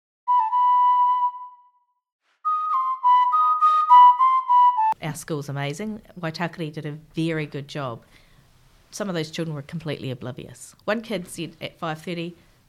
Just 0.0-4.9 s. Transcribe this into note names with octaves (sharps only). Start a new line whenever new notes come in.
B5
A5
B5
D#6
D#6
C6
B5
D#6
D#6
B5
C6
B5
A5